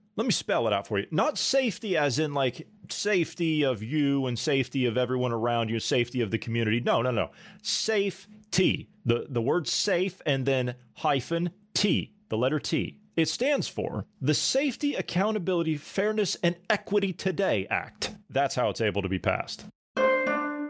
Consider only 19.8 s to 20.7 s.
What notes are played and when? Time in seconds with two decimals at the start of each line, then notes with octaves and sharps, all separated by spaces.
19.97 D4 C5
20.27 D4